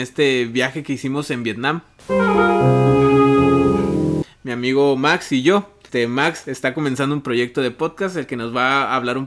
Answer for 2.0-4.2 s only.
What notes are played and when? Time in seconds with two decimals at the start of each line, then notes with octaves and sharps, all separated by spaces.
2.09 G3 C5
2.20 A#4
2.28 G#4
2.34 F4 A#4
2.48 G#4
2.60 C3
2.87 C#3
3.12 C#4
3.37 F2
3.63 G3
3.89 D#3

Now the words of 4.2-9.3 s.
Mi amigo Max y yo. Este, Max está comenzando un proyecto de podcast el que nos va a hablar un